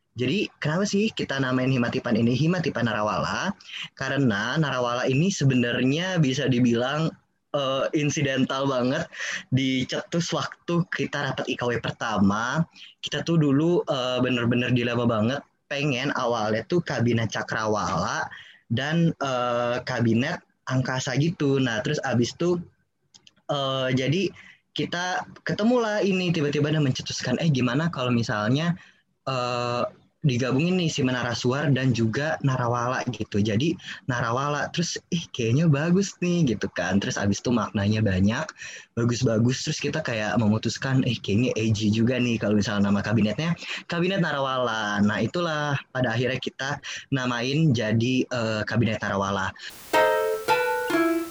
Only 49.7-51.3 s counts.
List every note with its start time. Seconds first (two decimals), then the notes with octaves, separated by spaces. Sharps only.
49.93 A4 C5 D#5 A#5
50.48 A#4 B4 A5
50.90 E4 F4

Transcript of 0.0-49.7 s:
Jadi kenapa sih kita namain Himatipan ini Himatipan Narawala? Karena Narawala ini sebenarnya bisa dibilang uh, insidental banget di cetus waktu kita rapat IKW pertama. Kita tuh dulu uh, bener-bener dilema banget pengen awalnya tuh kabinet Cakrawala dan uh, kabinet angkasa gitu. Nah terus abis tuh uh, jadi kita ketemulah ini tiba-tiba dan mencetuskan eh gimana kalau misalnya uh, digabungin nih si Menarasuar dan juga Narawala gitu. Jadi Narawala terus ih kayaknya bagus nih gitu kan. Terus abis itu maknanya banyak, bagus-bagus. Terus kita kayak memutuskan eh kayaknya AG juga nih kalau misalnya nama kabinetnya Kabinet Narawala. Nah itulah pada akhirnya kita namain jadi uh, Kabinet Narawala.